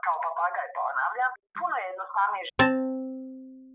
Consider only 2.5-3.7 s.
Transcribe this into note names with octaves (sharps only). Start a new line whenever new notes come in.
C4 A5